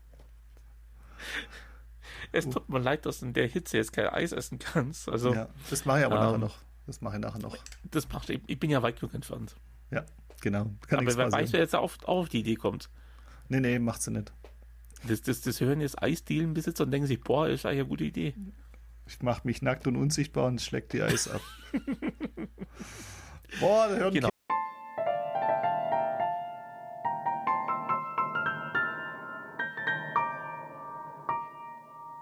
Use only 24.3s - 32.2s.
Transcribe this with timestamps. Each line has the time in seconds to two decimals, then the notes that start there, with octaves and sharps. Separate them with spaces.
24.50 A5 C6
24.98 E5
25.06 D5 F5
25.35 G5
25.42 A5
25.49 E5 G5
25.63 F5 A5
25.92 G5 A#5
26.20 F5 A5
27.05 G5 A#5
27.26 G5 A#5
27.47 A5 C6
27.68 C6 E6
27.89 C6 E6
28.18 C6 E6
28.35 F6
28.46 E6 G6
28.75 F6 A6
29.59 G6 A#6
29.77 A6
29.87 G6 A#6
30.16 A#5 D6
31.29 A#5 D6